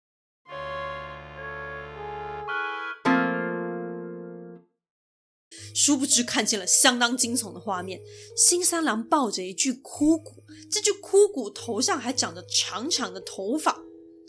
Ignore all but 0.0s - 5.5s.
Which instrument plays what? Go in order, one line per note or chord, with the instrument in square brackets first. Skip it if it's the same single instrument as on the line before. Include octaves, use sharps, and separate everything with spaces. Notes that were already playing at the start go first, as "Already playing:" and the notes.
[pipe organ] D2 F4 [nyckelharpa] C#5 C6
[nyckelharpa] A4 [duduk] C#5
[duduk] G#4
[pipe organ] E4 B4 G#5 [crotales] C#6 F6 F#6
[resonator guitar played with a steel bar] F3 A3 A#3 C4 F4